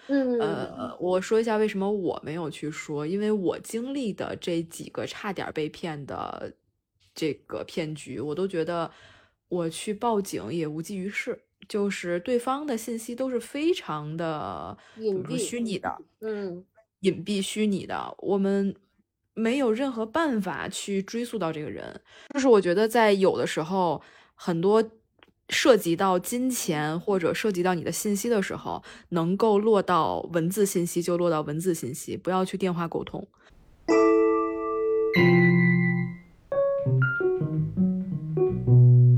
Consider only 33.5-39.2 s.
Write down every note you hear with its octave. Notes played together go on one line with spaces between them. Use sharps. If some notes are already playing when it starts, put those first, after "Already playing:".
E4 A4 D6
C3 E3 F3 B6 C7
C#5
C3
F6
F#4
D#3
G#1
F#3
D#3
F#4
B1
B2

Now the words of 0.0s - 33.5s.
嗯，呃，我说一下为什么我没有去说，因为我经历的这几个差点被骗的这个骗局，我都觉得我去报警也无济于事。就是对方的信息都是非常的隐蔽、虚拟的，嗯，隐蔽、虚拟的，我们没有任何办法去追溯到这个人。就是我觉得在有的时候，很多涉及到金钱或者涉及到你的信息的时候，能够落到文字信息就落到文字信息，不要去电话沟通，